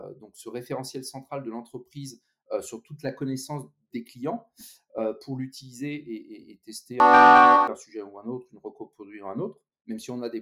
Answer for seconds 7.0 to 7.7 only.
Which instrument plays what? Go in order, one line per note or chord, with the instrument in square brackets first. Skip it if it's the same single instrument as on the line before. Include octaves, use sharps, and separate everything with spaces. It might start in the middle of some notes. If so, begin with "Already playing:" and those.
Already playing: [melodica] B3 D4 F#4
G5
G5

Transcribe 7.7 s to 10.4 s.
un sujet ou un autre, une recoproduire un autre même si on a des